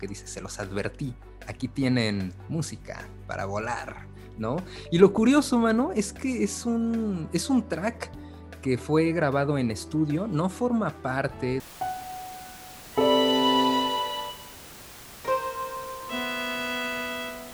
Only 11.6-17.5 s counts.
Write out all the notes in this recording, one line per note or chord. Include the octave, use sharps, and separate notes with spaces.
F#5
C3 A4 B4 D5 A5 B5
A#4 C5
B3 E5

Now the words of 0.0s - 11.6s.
que dice, se los advertí, aquí tienen música para volar, ¿no? Y lo curioso, mano, es que es un, es un track que fue grabado en estudio, no forma parte